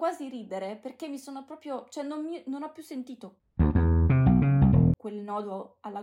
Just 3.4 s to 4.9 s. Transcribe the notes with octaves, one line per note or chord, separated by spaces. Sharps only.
D2
E2
C3
B1
C#3
C2
E1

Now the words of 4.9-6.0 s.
quel nodo alla